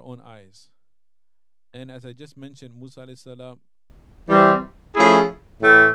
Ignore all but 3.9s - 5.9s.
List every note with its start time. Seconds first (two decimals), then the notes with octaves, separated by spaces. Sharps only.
4.28 E3 G3 C4
4.95 F3 A3 C#4 E4 G#4
5.62 A2 E3 A3